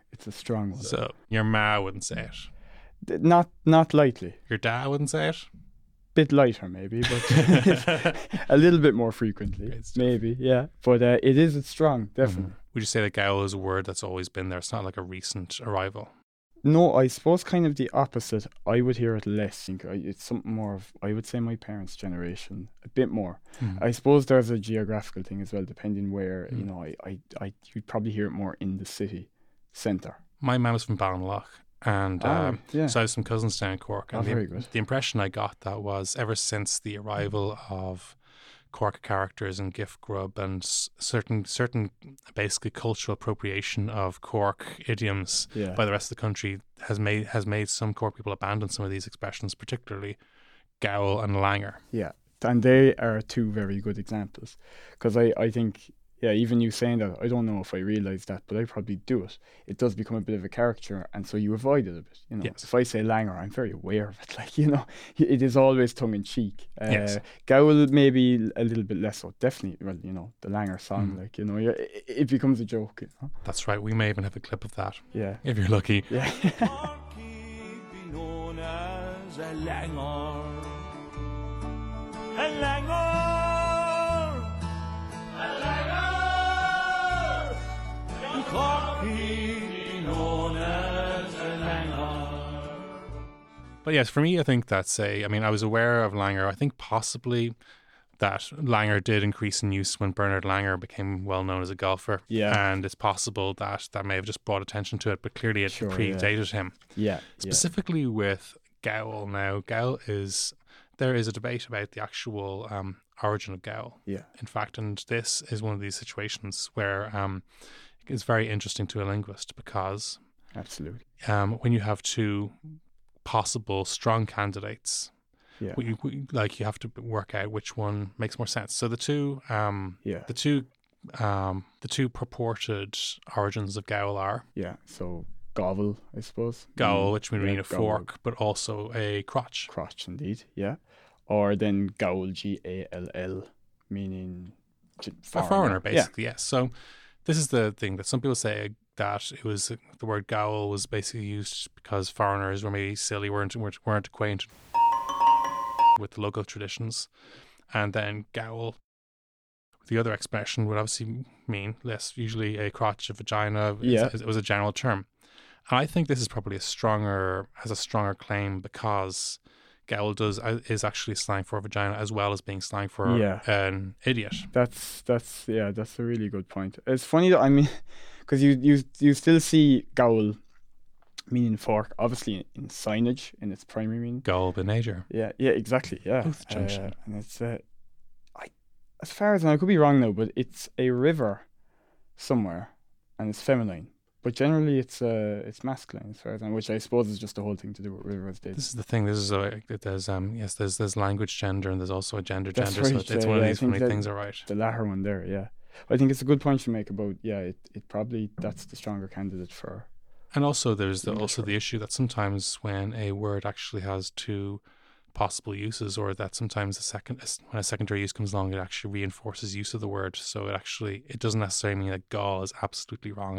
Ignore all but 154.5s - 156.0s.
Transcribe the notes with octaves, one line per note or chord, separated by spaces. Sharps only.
A#5
C6
C#6
A#5
C6
C6
A#5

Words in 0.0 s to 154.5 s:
It's a strong one. So, your ma wouldn't say it. D- not not lightly. Your dad wouldn't say it. Bit lighter, maybe, but a little bit more frequently. Maybe, yeah. But uh, it is it's strong, definitely. Would you say that gowl is a word that's always been there? It's not like a recent arrival. No, I suppose kind of the opposite. I would hear it less. I think I, it's something more of, I would say, my parents' generation, a bit more. Hmm. I suppose there's a geographical thing as well, depending where, hmm. you know, I, I, I, you'd probably hear it more in the city centre. My mum is from Ballinlough, and Oh, um, yeah. so I have some cousins down in Cork. And Oh, the, very good. the impression I got that was ever since the arrival of Cork characters and gift grub and certain certain basically cultural appropriation of Cork idioms Yeah. by the rest of the country has made has made some Cork people abandon some of these expressions, particularly gowl and langer. Yeah, and they are two very good examples. Because I, I think, yeah, even you saying that, I don't know if I realise that, but I probably do it. It does become a bit of a caricature, and so you avoid it a bit. You know, Yes. if I say Langer, I'm very aware of it. Like you know, it is always tongue in cheek. Uh, Yes. Gowl maybe a little bit less so. Definitely, well, you know, the Langer Mm. song, like you know, it, it becomes a joke. You know? That's right. We may even have a clip of that Yeah, if you're lucky. yeah. Be known as a langer. A langer. But yes, for me, I think that's a. I mean, I was aware of Langer. I think possibly that Langer did increase in use when Bernhard Langer became well known as a golfer. Yeah. And it's possible that that may have just brought attention to it, but clearly it Sure, yeah. predated him. yeah, yeah. Specifically with Gowl now, Gowl is. There is a debate about the actual um, origin of Gowl. Yeah. In fact, and this is one of these situations where um, it's very interesting to a linguist because Absolutely. um, when you have two possible strong candidates, Yeah. we, we, like you have to work out which one makes more sense. So the two, um, Yeah. the two, um, the two purported origins of Gowl are Yeah. So gobble, I suppose. Gowl, Mm, which would yeah, mean a gowl, fork, but also a crotch. Crotch, indeed. Yeah. Or then gowl, G A L L, meaning j- a foreigner, basically. Yes. So this is the thing that some people say that it was the word gowl was basically used because foreigners were maybe silly, weren't weren't, weren't acquainted